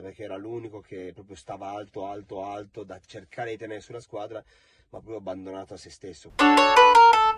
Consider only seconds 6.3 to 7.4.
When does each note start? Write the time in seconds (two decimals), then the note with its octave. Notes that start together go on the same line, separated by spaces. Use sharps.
6.39 D4 F#4 A4 C#5
6.57 C#5
6.76 B4
6.95 A#4
7.13 A4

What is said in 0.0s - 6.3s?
perché era l'unico che proprio stava alto, alto, alto da cercare di tenere sulla squadra, ma proprio abbandonato a se stesso,